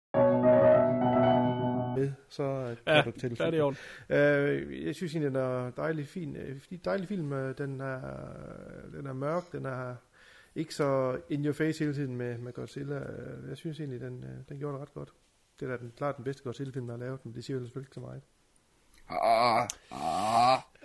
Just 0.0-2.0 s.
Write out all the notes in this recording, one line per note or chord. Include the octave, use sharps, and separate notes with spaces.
B2 C#5
B2
B2 D#5
C#5
B2 D#5
B2 E5
B2
B2 F#5
B2 E5
F#5
B2
B2
B2
B2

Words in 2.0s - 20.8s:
med, så øh, kan Ja, du til. der er det i orden. Øh, jeg synes egentlig, den er dejlig fin. Øh, Dejlig film. Den er, den er mørk. Den er ikke så in your face hele tiden med, med Godzilla. Jeg synes egentlig, den, den gjorde det ret godt. Det er da den, klart den bedste Godzilla-film, der er lavet, men det siger jo selvfølgelig ikke så meget. Ah, ah,